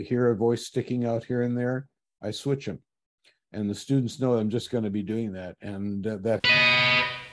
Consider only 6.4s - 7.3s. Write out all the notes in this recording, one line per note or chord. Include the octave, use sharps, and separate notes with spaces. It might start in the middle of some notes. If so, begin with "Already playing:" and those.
B4 D#5